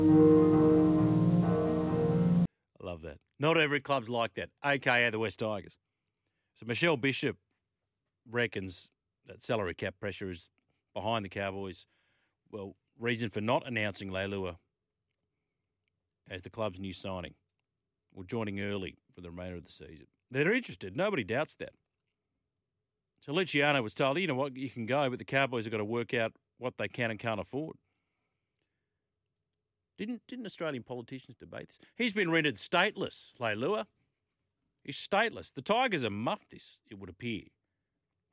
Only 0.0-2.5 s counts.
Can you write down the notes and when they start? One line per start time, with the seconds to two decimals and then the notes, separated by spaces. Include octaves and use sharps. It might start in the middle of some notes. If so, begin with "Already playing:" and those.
Already playing: A#1 G#2 D#4
0.08 D#2 D#3
0.19 F4
0.30 D#4
0.36 F4
0.42 G#4
0.52 F1 D#2 D#3 G#4
0.64 C4
0.75 A#3
0.86 G#3
0.98 A#1 A#2 F3
1.33 F3
1.42 F1 F2 C3 D#3 G#3
1.65 A#3
1.80 A#3
1.87 A#1 A#2 F3 C4
2.10 C4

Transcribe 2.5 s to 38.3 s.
I love that. Not every club's like that, aka the West Tigers. So Michelle Bishop reckons that salary cap pressure is behind the Cowboys. Well, reason for not announcing Leilua as the club's new signing or joining early for the remainder of the season. They're interested. Nobody doubts that. So Luciano was told, you know what, you can go, but the Cowboys have got to work out what they can and can't afford. Didn't didn't Australian politicians debate this? He's been rendered stateless, Leilua. He's stateless. The Tigers are muffed this, it would appear.